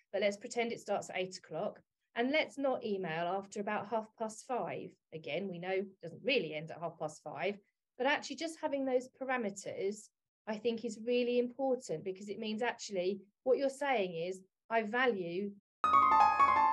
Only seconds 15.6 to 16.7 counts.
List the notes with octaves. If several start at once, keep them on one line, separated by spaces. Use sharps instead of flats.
D#6
C#6
C6
A5
G#5
C#6
C6
A5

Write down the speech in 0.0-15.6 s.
but let's pretend it starts at eight o'clock and let's not email after about half past five. Again, we know it doesn't really end at half past five, but actually just having those parameters, I think is really important because it means actually what you're saying is, I value